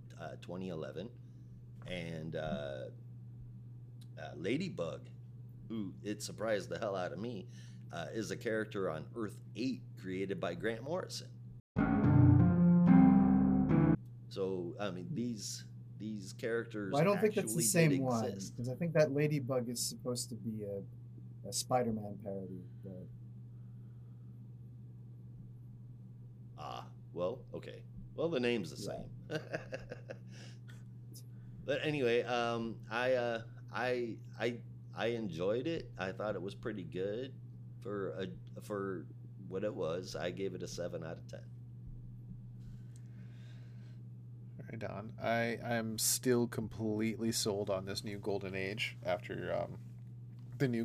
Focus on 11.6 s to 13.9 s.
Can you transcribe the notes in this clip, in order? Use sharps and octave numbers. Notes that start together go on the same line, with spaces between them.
G#1 G#3 C#4
F#2 B2 D3
F3
D1 G3 C4
D2 E3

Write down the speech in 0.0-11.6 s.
uh, 2011. And uh, uh, Ladybug, who it surprised the hell out of me, uh, is a character on Earth 8 created by Grant Morrison.